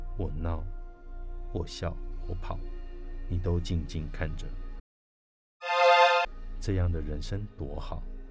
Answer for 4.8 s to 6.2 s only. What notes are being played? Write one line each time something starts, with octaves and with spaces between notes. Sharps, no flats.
C5 F5 A5 D#6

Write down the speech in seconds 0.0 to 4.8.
我闹，我笑，我跑，你都静静看着。